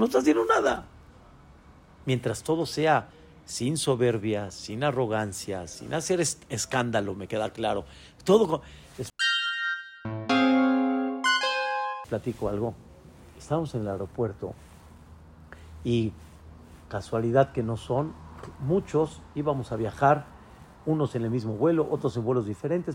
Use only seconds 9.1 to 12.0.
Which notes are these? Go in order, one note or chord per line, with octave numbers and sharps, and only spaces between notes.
F6 G6 A#6
A2
C4 G#4 C#5 F5
C6 F#6
C5 G#5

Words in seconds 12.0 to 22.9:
platico algo. Estábamos en el aeropuerto y casualidad que no son, muchos íbamos a viajar, unos en el mismo vuelo, otros en vuelos diferentes,